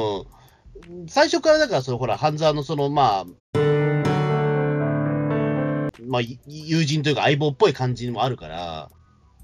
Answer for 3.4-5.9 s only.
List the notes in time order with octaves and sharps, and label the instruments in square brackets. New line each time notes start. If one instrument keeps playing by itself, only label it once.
[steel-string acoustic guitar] D3 [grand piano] D#3
[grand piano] D#3
[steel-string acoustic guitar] D3 [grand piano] F#3
[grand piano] A3
C4
A2
E3
A3
C4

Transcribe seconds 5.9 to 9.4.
まあ、い友人というか相棒っぽい感じもあるから、